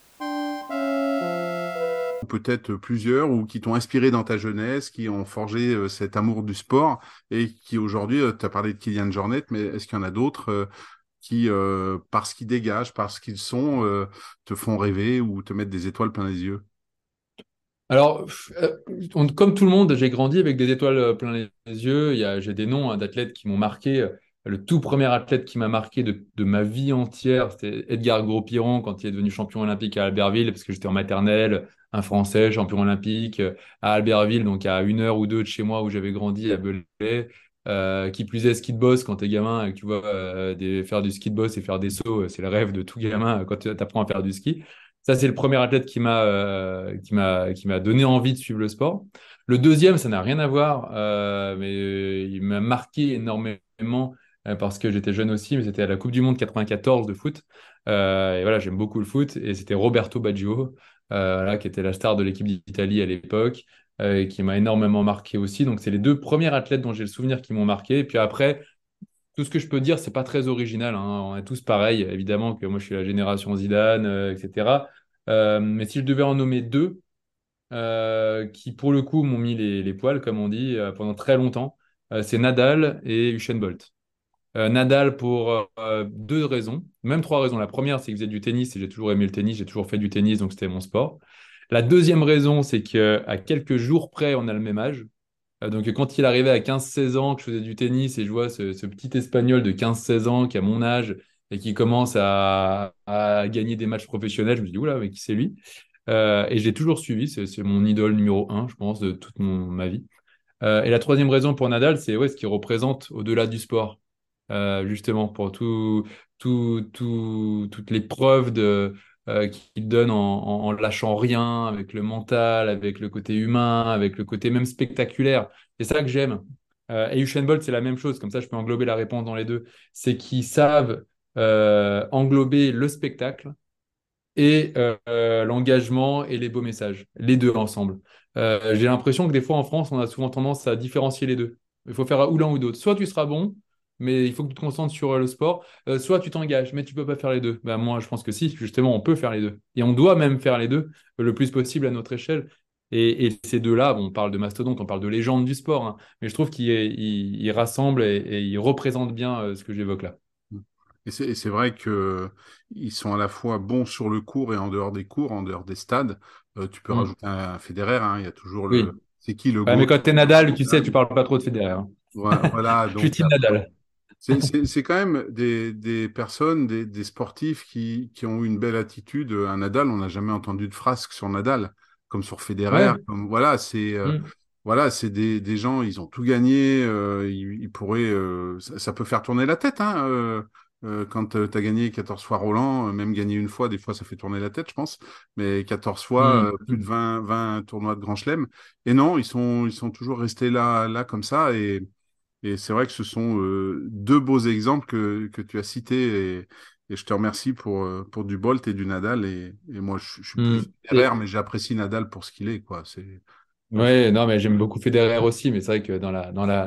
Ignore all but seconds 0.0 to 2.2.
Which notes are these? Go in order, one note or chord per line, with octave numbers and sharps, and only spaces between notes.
D4 G5 C6
C#4 E5 F5
F3
B4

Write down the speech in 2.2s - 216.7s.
peut-être plusieurs, ou qui t'ont inspiré dans ta jeunesse, qui ont forgé euh, cet amour du sport, et qui aujourd'hui, tu as parlé de Kylian Jornet, mais est-ce qu'il y en a d'autres qui, euh, parce qu'ils dégagent, parce qu'ils sont, euh, te font rêver ou te mettent des étoiles plein les yeux? Alors, euh, comme tout le monde, j'ai grandi avec des étoiles plein les yeux. J'ai des noms hein, d'athlètes qui m'ont marqué. Le tout premier athlète qui m'a marqué de, ma vie entière, c'était Edgar Gros-Piron quand il est devenu champion olympique à Albertville, parce que j'étais en maternelle, un Français, champion olympique à Albertville, donc à une heure ou deux de chez moi où j'avais grandi à Belay. Euh, qui plus est, ski de boss quand t'es gamin tu vois euh, faire du ski de boss et faire des sauts, euh, c'est le rêve de tout gamin quand tu apprends à faire du ski. Ça, c'est le premier athlète qui m'a qui m'a qui m'a donné envie de suivre le sport. Le deuxième, ça n'a rien à voir, mais il m'a marqué énormément parce que j'étais jeune aussi, mais c'était à la Coupe du Monde 94 de foot. et voilà, j'aime beaucoup le foot et c'était Roberto Baggio. qui était la star de l'équipe d'Italie à l'époque, et qui m'a énormément marqué aussi. Donc, c'est les deux premiers athlètes dont j'ai le souvenir qui m'ont marqué. Et puis après, tout ce que je peux dire, c'est pas très original. Hein. On est tous pareils. Évidemment que moi, je suis la génération Zidane, etc. mais si je devais en nommer deux, qui pour le coup m'ont mis les, poils, comme on dit, pendant très longtemps, c'est Nadal et Usain Bolt. Euh, Nadal pour euh, deux raisons, même trois raisons. La première, c'est qu'il faisait du tennis et j'ai toujours aimé le tennis, j'ai toujours fait du tennis, donc c'était mon sport. La deuxième raison, c'est qu'à quelques jours près, on a le même âge. Euh, donc quand il arrivait à 15-16 ans, que je faisais du tennis et je vois ce, petit Espagnol de 15-16 ans qui a mon âge et qui commence à, gagner des matchs professionnels, je me dis, oula, mais qui c'est lui? Et j'ai toujours suivi, c'est mon idole numéro un, je pense, de toute ma vie. et la troisième raison pour Nadal, c'est ouais, ce qu'il représente au-delà du sport. Euh, justement, pour tout, toutes les preuves de, euh, qu'il donne en, lâchant rien, avec le mental, avec le côté humain, avec le côté même spectaculaire. C'est ça que j'aime. Euh, et Usain Bolt, c'est la même chose, comme ça je peux englober la réponse dans les deux. C'est qu'ils savent englober le spectacle et l'engagement et les beaux messages, les deux ensemble. J'ai l'impression que des fois en France, on a souvent tendance à différencier les deux. Il faut faire ou l'un ou l'autre. Soit tu seras bon, mais il faut que tu te concentres sur euh, le sport. Euh, soit tu t'engages, mais tu peux pas faire les deux. Ben, moi, je pense que si, justement, on peut faire les deux. Et on doit même faire les deux le plus possible à notre échelle. Et, ces deux-là, on parle de mastodonte, on parle de légende du sport, hein, mais je trouve qu'ils rassemblent et, ils représentent bien euh, ce que j'évoque là. Et c'est vrai qu'ils sont à la fois bons sur le cours et en dehors des cours, en dehors des stades. tu peux mm. rajouter un, Federer, hein, il y a toujours le. C'est qui le Mais quand tu es Nadal, tu sais, tu parles pas trop de Federer. Hein. Voilà, donc, je suis Nadal. C'est quand même des, des personnes, des, des sportifs qui, qui, ont une belle attitude. Un Nadal, on n'a jamais entendu de frasque sur Nadal, comme sur Federer. Comme, voilà, c'est euh, mm. voilà, c'est des, des, gens, ils ont tout gagné. Euh, ils, pourraient, euh, ça, peut faire tourner la tête. Hein, quand tu as gagné 14 fois Roland, même gagner une fois, des fois ça fait tourner la tête, je pense. Mais 14 fois, mm. plus de 20, 20 tournois de Grand Chelem. Et non, ils sont, ils sont toujours restés là, là comme ça. Et et c'est vrai que ce sont euh, deux beaux exemples que, que tu as cités et, et, je te remercie pour, euh, pour du Bolt et du Nadal. Et, et moi, je, je suis plus mmh. Federer, mais j'apprécie Nadal pour ce qu'il est. Quoi. C'est... Ouais, non, mais j'aime beaucoup Federer aussi, mais c'est vrai que dans la, dans la,